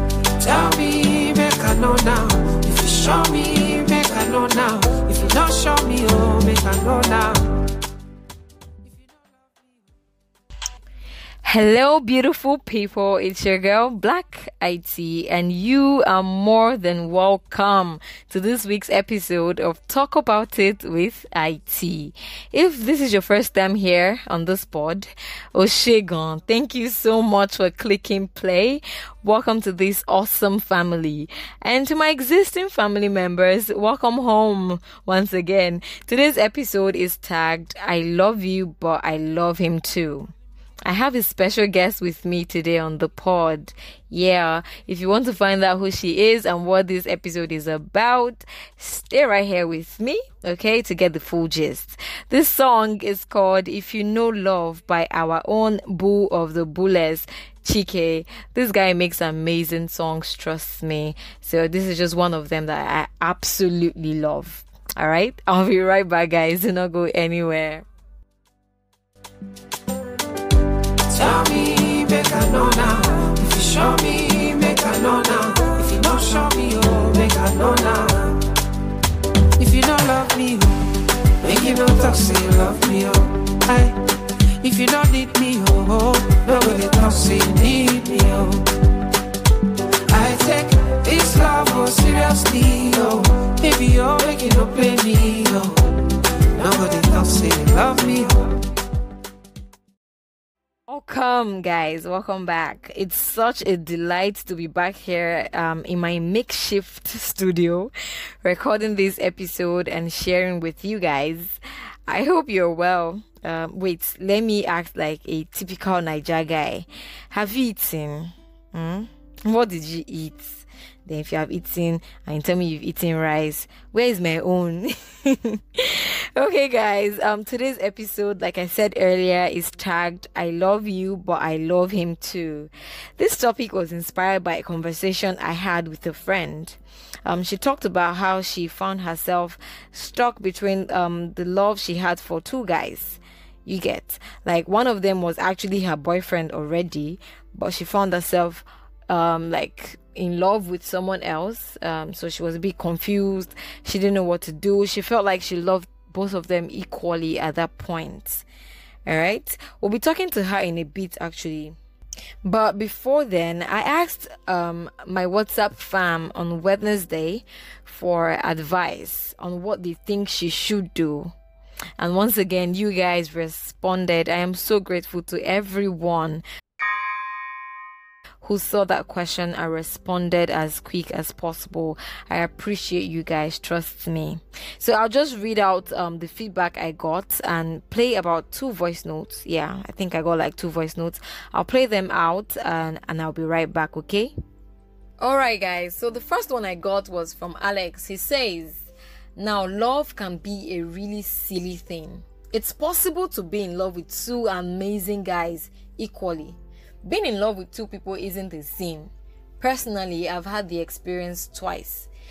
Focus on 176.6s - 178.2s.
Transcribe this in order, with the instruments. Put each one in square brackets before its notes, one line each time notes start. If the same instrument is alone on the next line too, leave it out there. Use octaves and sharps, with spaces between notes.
[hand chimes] C6 D#6 G#6 A#6 C#7 D7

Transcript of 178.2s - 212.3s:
who saw that question and responded as quick as possible. I appreciate you guys. Trust me. So I'll just read out um, the feedback I got and play about two voice notes. Yeah, I think I got like two voice notes. I'll play them out and, and I'll be right back, okay? Alright, guys. So the first one I got was from Alex. He says, Now, love can be a really silly thing it's possible to be in love with two amazing guys equally. Being in love with two people isn't the same. Personally, I've had the experience twice.